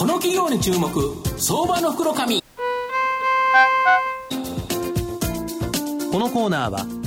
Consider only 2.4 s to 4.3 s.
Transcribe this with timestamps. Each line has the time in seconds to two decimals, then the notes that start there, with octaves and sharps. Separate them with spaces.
2.59 B4
2.91 C5
3.23 C5
3.54 G5
3.86 F#5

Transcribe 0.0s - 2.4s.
この企業に注目相場の袋紙。